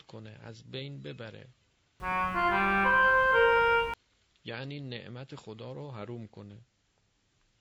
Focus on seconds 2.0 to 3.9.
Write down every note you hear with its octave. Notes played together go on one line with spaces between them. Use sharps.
F#3
F4
G3
C5
A#4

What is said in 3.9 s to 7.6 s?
یعنی نعمت خدا رو حروم کنه.